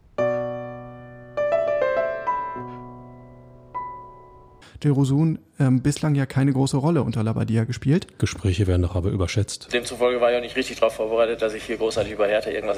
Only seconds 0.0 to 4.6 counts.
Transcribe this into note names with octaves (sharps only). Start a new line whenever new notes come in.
B2 D5
D5
E5
D5
C5
E5
B5
B2
B5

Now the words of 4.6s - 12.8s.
Dilrosun ähm, bislang ja keine große Rolle unter Labadia gespielt. Gespräche werden doch aber überschätzt. Demzufolge war ich auch nicht richtig darauf vorbereitet, dass ich hier großartig über Hertha irgendwas